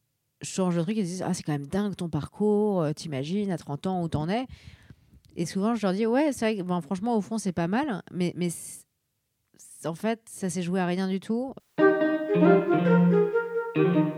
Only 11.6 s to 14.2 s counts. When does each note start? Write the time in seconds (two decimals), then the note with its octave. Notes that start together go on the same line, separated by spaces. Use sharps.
11.79 D#4 G4
12.01 D#4
12.28 G#4
12.35 F3
12.40 D#4
12.45 G3 F4
12.67 F4
12.73 D#3
12.78 F3
12.85 C5
12.89 A#4
13.11 G#4
13.32 A#4
13.54 A#4
13.76 D#3 G4
13.85 F3
13.93 D#3 D#4